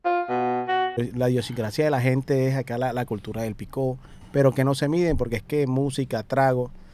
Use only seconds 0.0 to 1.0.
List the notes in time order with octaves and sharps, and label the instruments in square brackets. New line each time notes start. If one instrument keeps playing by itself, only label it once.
[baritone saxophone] F4
B2
F#4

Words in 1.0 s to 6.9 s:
la idiosincrasia de la gente es acá la, cultura del picó, pero que no se miden porque es que música, trago,